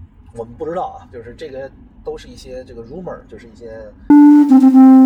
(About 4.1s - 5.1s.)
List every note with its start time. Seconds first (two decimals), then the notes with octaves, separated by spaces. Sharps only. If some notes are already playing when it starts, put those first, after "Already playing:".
Already playing: D4
4.49 C4
4.61 C4
4.72 C4